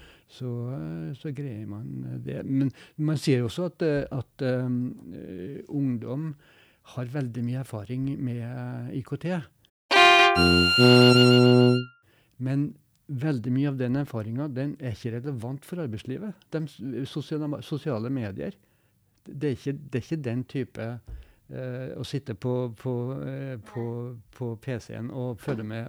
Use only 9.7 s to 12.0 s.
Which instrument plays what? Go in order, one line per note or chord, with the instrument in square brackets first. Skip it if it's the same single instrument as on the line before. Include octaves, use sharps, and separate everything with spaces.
[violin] F4 G4
[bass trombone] F2 [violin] F6
[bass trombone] B2
B2